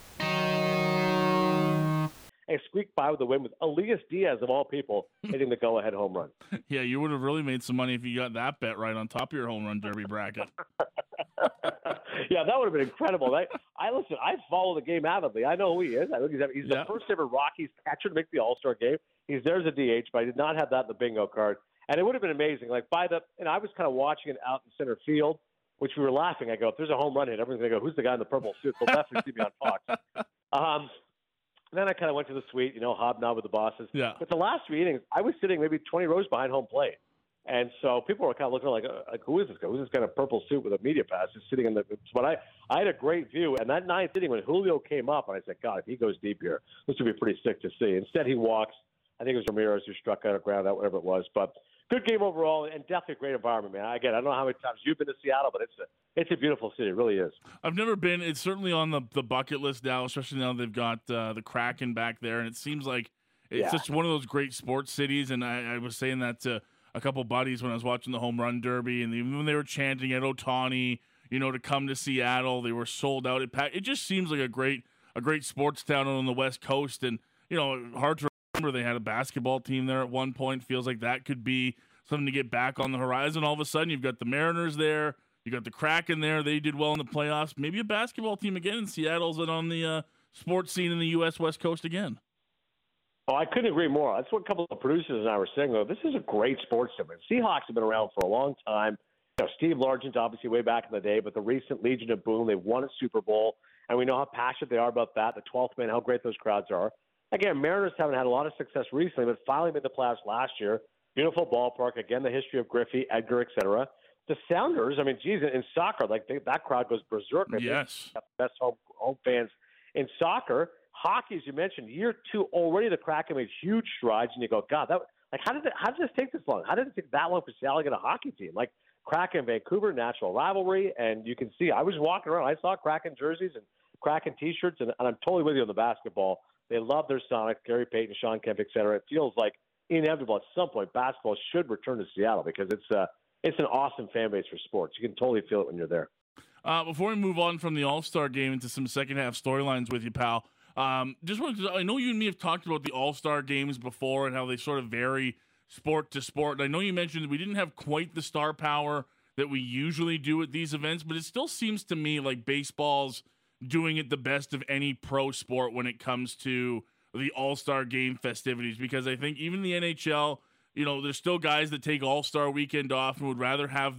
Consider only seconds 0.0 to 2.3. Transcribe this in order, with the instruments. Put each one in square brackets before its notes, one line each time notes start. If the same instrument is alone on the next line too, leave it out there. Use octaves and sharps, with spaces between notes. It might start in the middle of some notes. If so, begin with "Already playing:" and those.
[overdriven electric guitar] D#3 D#4 [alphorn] F#3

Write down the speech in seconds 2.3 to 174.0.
and squeaked by with the win with Elias Diaz of all people hitting the go-ahead home run. Yeah, you would have really made some money if you got that bet right on top of your home run derby bracket. yeah, that would have been incredible. I, I listen. I follow the game avidly. I know who he is. I think he's, he's yeah. the first ever Rockies catcher to make the All Star game. He's there as a DH, but I did not have that in the bingo card. And it would have been amazing. Like by the, and I was kind of watching it out in center field, which we were laughing. I go, if there's a home run hit, everyone's gonna go, who's the guy in the purple suit? They'll definitely see me on Fox. Then I kind of went to the suite, you know, hobnob with the bosses. Yeah. But the last three innings, I was sitting maybe 20 rows behind home plate. And so people were kind of looking like, uh, like who is this guy? Who's this guy in a purple suit with a media pass just sitting in the? But I, I had a great view. And that ninth inning when Julio came up, and I said, God, if he goes deep here, this would be pretty sick to see. Instead, he walks. I think it was Ramirez who struck out of ground out, whatever it was. But good game overall, and definitely a great environment, man. Again, I don't know how many times you've been to Seattle, but it's a it's a beautiful city. It really is. I've never been. It's certainly on the the bucket list now, especially now they've got uh, the Kraken back there, and it seems like it's yeah. just one of those great sports cities. And I, I was saying that to a couple buddies when I was watching the home run derby, and even when they were chanting at Ohtani, you know, to come to Seattle, they were sold out. It it just seems like a great a great sports town on the West Coast, and you know, hard to remember they had a basketball team there at one point. Feels like that could be something to get back on the horizon. All of a sudden, you've got the Mariners there, you got the Kraken there. They did well in the playoffs. Maybe a basketball team again in Seattle's on the uh, sports scene in the U.S. West Coast again. Oh, I couldn't agree more. That's what a couple of producers and I were saying. Though this is a great sports team. Seahawks have been around for a long time. You know, Steve Largent, obviously way back in the day, but the recent Legion of Boom, they've won a Super Bowl, and we know how passionate they are about that. The 12th man, how great those crowds are. Again, Mariners haven't had a lot of success recently, but finally made the playoffs last year. Beautiful ballpark. Again, the history of Griffey, Edgar, etc. The Sounders, I mean, geez, in soccer, like they, that crowd goes berserk. Yes, best home home fans in soccer. Hockey, as you mentioned, year two already, the Kraken made huge strides, and you go, God, that like how did it, how did this take this long? How did it take that long for Seattle to get a hockey team? Like Kraken, Vancouver, natural rivalry, and you can see. I was walking around, I saw Kraken jerseys and Kraken T-shirts, and, and I'm totally with you on the basketball. They love their Sonic, Gary Payton, Shawn Kemp, et cetera. It feels like inevitable at some point basketball should return to Seattle because it's uh, it's an awesome fan base for sports. You can totally feel it when you're there. Uh, before we move on from the All Star game into some second half storylines with you, pal, um, just wanted to. I know you and me have talked about the All Star games before and how they sort of vary sport to sport. And I know you mentioned we didn't have quite the star power that we usually do at these events, but it still seems to me like baseball's doing it the best of any pro sport when it comes to the All Star game festivities because I think even the NHL, you know, there's still guys that take All Star weekend off and would rather have